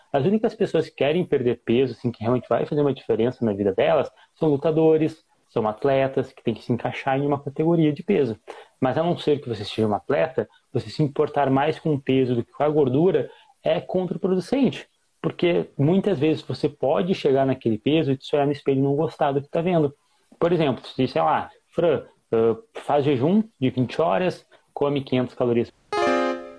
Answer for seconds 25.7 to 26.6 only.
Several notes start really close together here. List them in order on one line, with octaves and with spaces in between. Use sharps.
G#4 F4 D5 C4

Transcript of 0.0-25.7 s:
As únicas pessoas que querem perder peso, assim, que realmente vai fazer uma diferença na vida delas, são lutadores, são atletas que têm que se encaixar em uma categoria de peso. Mas a não ser que você seja um atleta, você se importar mais com o peso do que com a gordura é contraproducente. Porque muitas vezes você pode chegar naquele peso e se olhar no espelho e não gostar do que está vendo. Por exemplo, se sei lá, Fran, uh, faz jejum de 20 horas, come 500 calorias